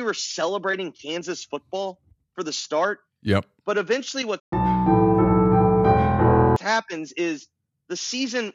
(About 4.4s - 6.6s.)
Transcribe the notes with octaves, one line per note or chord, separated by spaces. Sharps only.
B1 A5
A2 E3 A3 G5
B1 A4
A2 E3 A3 G5
E1 G5
E2 B2 A3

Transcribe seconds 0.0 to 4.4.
were celebrating Kansas football for the start? yep. But eventually, what